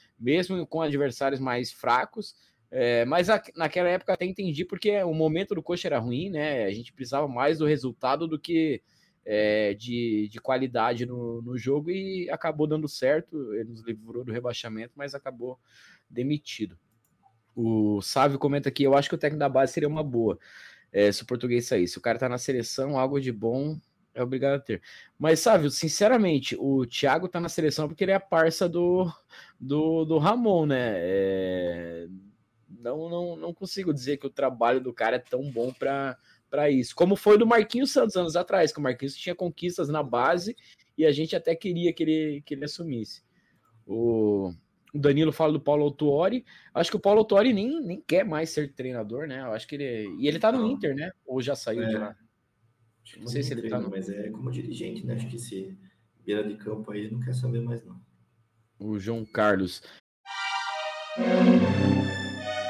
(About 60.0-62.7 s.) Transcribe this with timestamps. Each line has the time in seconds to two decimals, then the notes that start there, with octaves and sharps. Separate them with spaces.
60.24 G5 A#5 B5 D6 F6
60.68 D#5
61.15 F#3 A#3 B3 C5 C#5
61.54 G2 C3 A5
61.93 A6
62.36 D#5 F#5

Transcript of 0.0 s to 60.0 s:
mesmo com adversários mais fracos. É, mas a, naquela época até entendi porque o momento do coxa era ruim, né? A gente precisava mais do resultado do que é, de, de qualidade no, no jogo e acabou dando certo. Ele nos livrou do rebaixamento, mas acabou demitido. O Sávio comenta aqui: eu acho que o técnico da base seria uma boa. É, se o português saísse. O cara tá na seleção, algo de bom é obrigado a ter. Mas, sabe, sinceramente, o Thiago tá na seleção porque ele é a parça do, do, do Ramon, né? É, não, não, não consigo dizer que o trabalho do cara é tão bom para isso. Como foi do Marquinhos Santos anos atrás, que o Marquinhos tinha conquistas na base e a gente até queria que ele, que ele assumisse. O, o Danilo fala do Paulo Autuori. Acho que o Paulo Autuori nem, nem quer mais ser treinador, né? Eu acho que ele. E ele tá no Inter, né? Ou já saiu é. de lá? Não sei se ele tá. No... Mas é como dirigente, né? Acho que esse beira de campo aí não quer saber mais, não. O João Carlos,